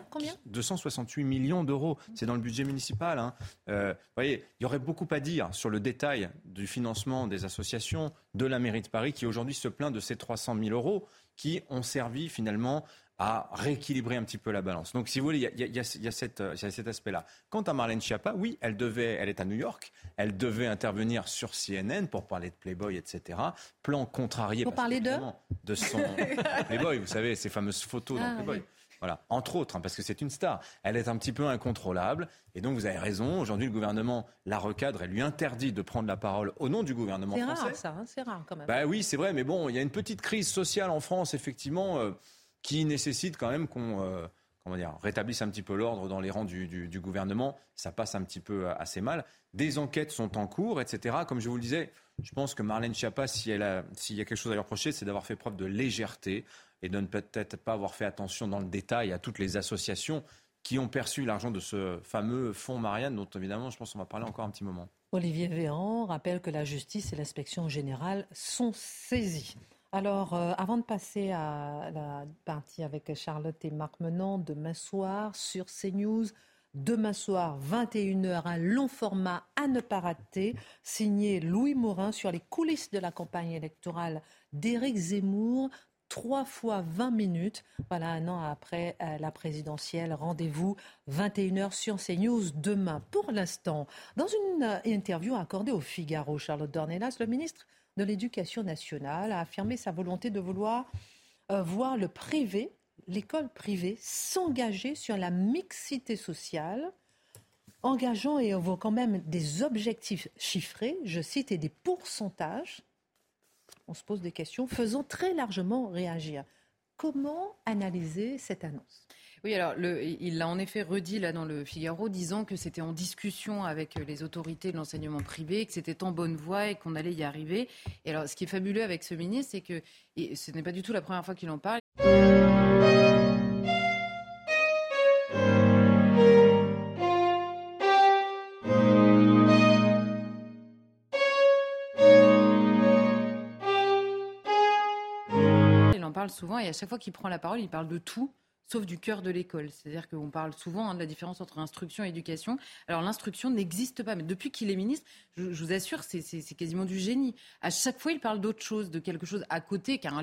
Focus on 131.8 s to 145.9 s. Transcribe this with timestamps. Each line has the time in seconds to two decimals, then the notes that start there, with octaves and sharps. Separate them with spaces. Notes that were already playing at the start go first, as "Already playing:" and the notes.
131.99 C2 A#2 G3 C#4 C#5
132.82 D#5
133.66 F5
134.48 D#5
134.90 C#5
135.32 G#2 D#3 G3 A#3 C#4 C5
136.14 A#4
136.98 F4
137.81 G4
138.64 A#2 G#3 D#4 C5
139.48 D#5
141.14 C#5
141.97 A#2 G#3 D#4 C#5
142.80 C#5
143.63 G4
144.46 G#4
145.29 G#2 D#3 G#3 C#4 A#4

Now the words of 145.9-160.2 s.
Il en parle souvent et à chaque fois qu'il prend la parole, il parle de tout sauf du cœur de l'école. C'est-à-dire qu'on parle souvent hein, de la différence entre instruction et éducation. Alors l'instruction n'existe pas, mais depuis qu'il est ministre, je, vous assure, c'est quasiment du génie. À chaque fois, il parle d'autre chose, de quelque chose à côté, qui a un